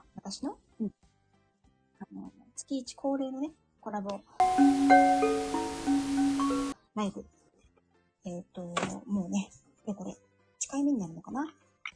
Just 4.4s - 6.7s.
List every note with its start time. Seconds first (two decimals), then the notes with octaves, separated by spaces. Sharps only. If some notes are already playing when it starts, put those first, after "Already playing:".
Already playing: F#4 F#5
4.58 C#4
4.90 C#5 F#5
5.22 A4
5.54 E4
5.87 C#4
6.17 C#4
6.40 C#6
6.50 B4